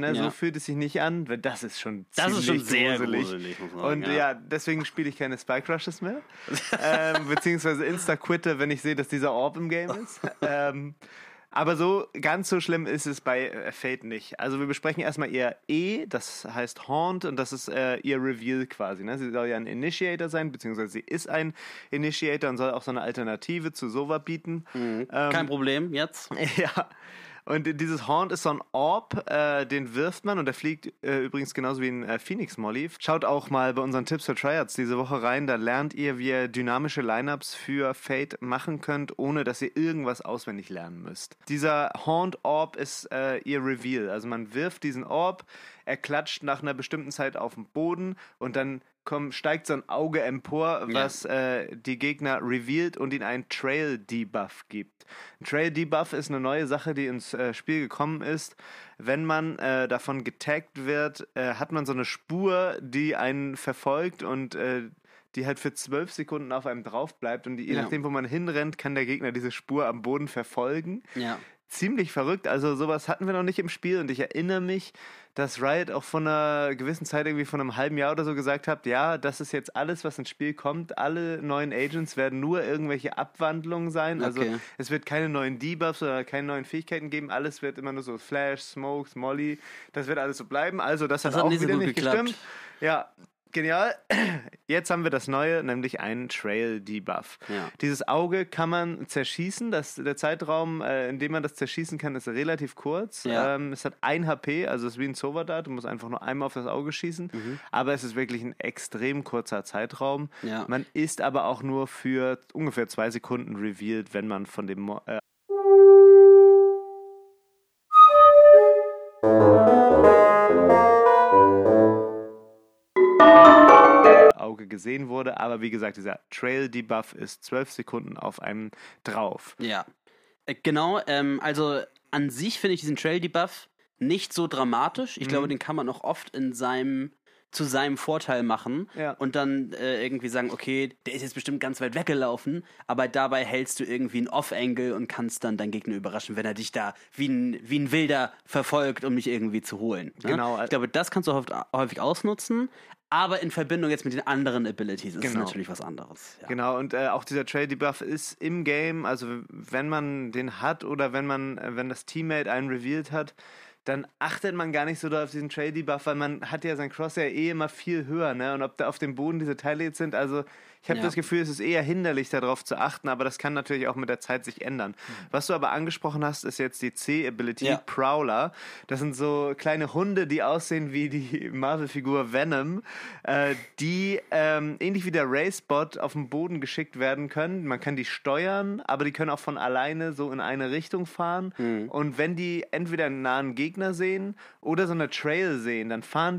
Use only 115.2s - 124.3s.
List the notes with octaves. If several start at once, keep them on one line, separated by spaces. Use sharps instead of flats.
G4
D#6
D5
D5
G#4
A2
G#2
A3
B3
D#2
G#3
F2
A#3
B4
G2
A2
F#4
D#4 C5 E5 B5 D6
D4 E4 D#5 C6 E6
G#4 B4 C#5 G#5 C#6
G5
A4 A#4 D5 D#5 F5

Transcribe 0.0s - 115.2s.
Ne? So Ja. fühlt es sich nicht an. weil Das ist schon Das ist schon sehr gruselig. gruselig, sagen, Und ja. ja, deswegen spiele ich keine Spike Rushes mehr. ähm, beziehungsweise Insta-Quitte, wenn ich sehe, dass dieser Orb im Game ist. ähm, aber so ganz so schlimm ist es bei äh, Fate nicht. Also wir besprechen erstmal ihr E, das heißt Haunt und das ist äh, ihr Reveal quasi. Ne? Sie soll ja ein Initiator sein, beziehungsweise sie ist ein Initiator und soll auch so eine Alternative zu Sova bieten. Ähm, Kein Problem, jetzt. ja. Und dieses Haunt ist so ein Orb, äh, den wirft man und der fliegt äh, übrigens genauso wie ein äh, Phoenix Molly. Schaut auch mal bei unseren Tipps für Tryouts diese Woche rein, da lernt ihr, wie ihr dynamische Lineups für Fate machen könnt, ohne dass ihr irgendwas auswendig lernen müsst. Dieser Haunt Orb ist äh, ihr Reveal, also man wirft diesen Orb, er klatscht nach einer bestimmten Zeit auf den Boden und dann kommt, steigt so ein Auge empor, was ja. äh, die Gegner revealed und ihnen einen Trail Debuff gibt. Ein Trail Debuff ist eine neue Sache, die ins äh, Spiel gekommen ist. Wenn man äh, davon getaggt wird, äh, hat man so eine Spur, die einen verfolgt und äh, die halt für zwölf Sekunden auf einem drauf bleibt und die, je ja. nachdem, wo man hinrennt, kann der Gegner diese Spur am Boden verfolgen. Ja. Ziemlich verrückt. Also sowas hatten wir noch nicht im Spiel und ich erinnere mich, dass Riot auch von einer gewissen Zeit irgendwie von einem halben Jahr oder so gesagt hat, ja, das ist jetzt alles, was ins Spiel kommt. Alle neuen Agents werden nur irgendwelche Abwandlungen sein. Also okay. es wird keine neuen Debuffs oder keine neuen Fähigkeiten geben. Alles wird immer nur so Flash, Smokes, Molly. Das wird alles so bleiben. Also das, das hat, auch wieder nicht geklappt. gestimmt. Ja, Genial. Jetzt haben wir das Neue, nämlich einen Trail Debuff. Ja. Dieses Auge kann man zerschießen. Das, der Zeitraum, äh, in dem man das zerschießen kann, ist relativ kurz. Ja. Ähm, es hat ein HP, also es ist wie ein Sovadat. Du musst einfach nur einmal auf das Auge schießen. Mhm. Aber es ist wirklich ein extrem kurzer Zeitraum. Ja. Man ist aber auch nur für ungefähr zwei Sekunden revealed, wenn man von dem äh,